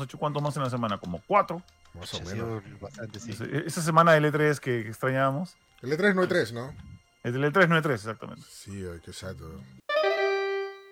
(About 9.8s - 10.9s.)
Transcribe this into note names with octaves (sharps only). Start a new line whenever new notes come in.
D5
D#5
G4
E5
G4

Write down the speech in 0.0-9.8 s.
hecho cuántos más en la semana, como cuatro. Más o Ha menos. sido bastante, sí. Esa semana del E3 que, que extrañábamos. El E3 no E3, ¿no? El del E3 no E3, exactamente. Sí, ay, qué exacto.